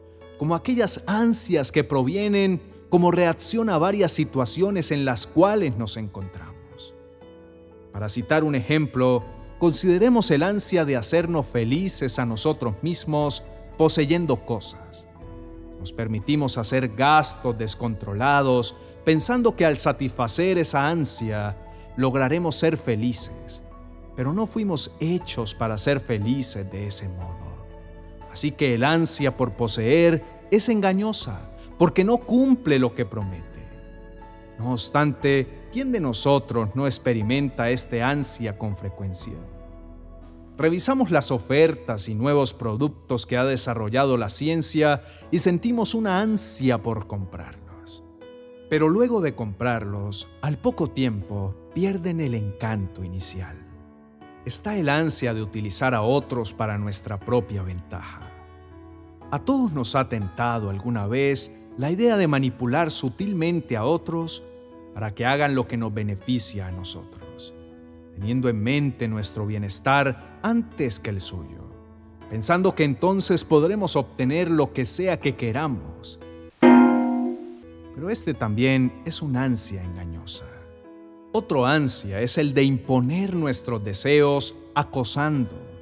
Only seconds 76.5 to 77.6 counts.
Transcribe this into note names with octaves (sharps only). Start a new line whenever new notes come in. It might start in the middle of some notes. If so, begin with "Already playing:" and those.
B3 D#4 F4 C5 G#5 A#5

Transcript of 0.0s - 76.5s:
como aquellas ansias que provienen como reacción a varias situaciones en las cuales nos encontramos. Para citar un ejemplo, consideremos el ansia de hacernos felices a nosotros mismos poseyendo cosas nos permitimos hacer gastos descontrolados pensando que al satisfacer esa ansia lograremos ser felices, pero no fuimos hechos para ser felices de ese modo. Así que el ansia por poseer es engañosa porque no cumple lo que promete. No obstante, ¿quién de nosotros no experimenta este ansia con frecuencia? Revisamos las ofertas y nuevos productos que ha desarrollado la ciencia y sentimos una ansia por comprarlos. Pero luego de comprarlos, al poco tiempo pierden el encanto inicial. Está el ansia de utilizar a otros para nuestra propia ventaja. A todos nos ha tentado alguna vez la idea de manipular sutilmente a otros para que hagan lo que nos beneficia a nosotros teniendo en mente nuestro bienestar antes que el suyo, pensando que entonces podremos obtener lo que sea que queramos.